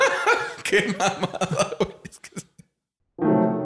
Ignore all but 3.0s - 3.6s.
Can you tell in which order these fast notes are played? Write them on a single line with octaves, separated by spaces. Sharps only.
F3 D#3 A3 F#3 C3